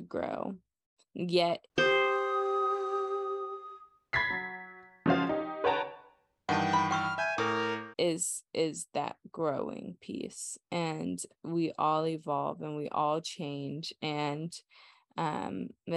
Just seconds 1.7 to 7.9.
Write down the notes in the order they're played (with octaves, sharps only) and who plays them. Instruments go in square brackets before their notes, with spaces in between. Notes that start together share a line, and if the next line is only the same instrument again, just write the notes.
[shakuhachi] G4 [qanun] C5 [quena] D#6
[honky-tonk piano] B5 G#6 A6 B6 C7
F#3
F3 G#3 C#4 F#4 C5 F5
D#4 G4
B4 C#5 F#5 G5 A5 A#5
[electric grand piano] G2 D#3 E3 [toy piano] F#5 A5 [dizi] G5
[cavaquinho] B5
[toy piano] G5 C#6 E6 [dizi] F6
[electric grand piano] E5 G6 [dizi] G#5
[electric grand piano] A2 [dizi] A#4 [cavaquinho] D6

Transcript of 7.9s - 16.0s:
is is that growing piece and we all evolve and we all change and um